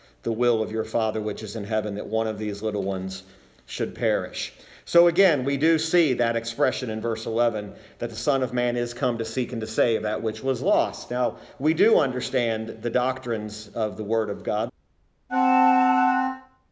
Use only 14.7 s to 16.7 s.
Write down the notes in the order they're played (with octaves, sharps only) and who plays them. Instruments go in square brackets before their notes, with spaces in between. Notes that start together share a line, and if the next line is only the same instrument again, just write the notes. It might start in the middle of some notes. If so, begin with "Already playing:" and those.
[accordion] C4 [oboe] F#5 [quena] A5